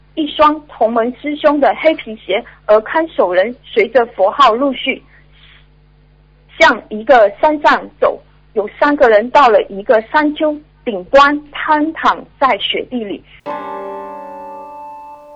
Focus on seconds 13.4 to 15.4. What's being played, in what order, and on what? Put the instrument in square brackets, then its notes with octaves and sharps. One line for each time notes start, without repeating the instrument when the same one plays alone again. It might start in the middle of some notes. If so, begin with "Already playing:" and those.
[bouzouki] G3 A#3 C#4 [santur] D4 C5 D5 [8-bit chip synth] A5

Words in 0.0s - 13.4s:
一双同门师兄的黑皮鞋，而看守人随着佛号陆续向一个山上走。有三个人到了一个山丘顶端，瘫躺在雪地里，